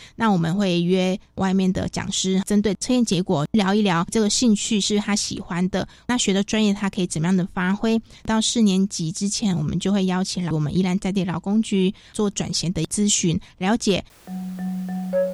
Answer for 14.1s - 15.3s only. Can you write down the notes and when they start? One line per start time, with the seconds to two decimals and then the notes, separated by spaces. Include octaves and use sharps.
14.27 F#3
14.59 F#3
14.89 F#3
15.13 C#5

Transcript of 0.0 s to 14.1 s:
那我们会约外面的讲师，针对测验结果聊一聊这个兴趣是他喜欢的，那学的专业他可以怎么样的发挥？到四年级之前，我们就会邀请来我们依然在地劳工局做转型的咨询，了解。